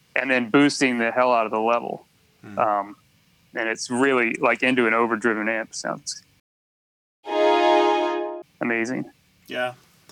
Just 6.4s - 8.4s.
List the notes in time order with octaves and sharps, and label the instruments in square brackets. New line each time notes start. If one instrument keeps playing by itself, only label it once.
[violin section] D#4 F4 G#4 G#5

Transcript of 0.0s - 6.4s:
and then boosting the hell out of the level um, and it's really like into an overdriven amp sounds